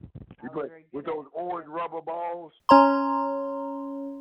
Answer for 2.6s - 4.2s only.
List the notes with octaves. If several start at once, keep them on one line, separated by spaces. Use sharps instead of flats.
C#4 C#5 A#5 C6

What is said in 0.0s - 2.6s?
You play with those orange rubber balls.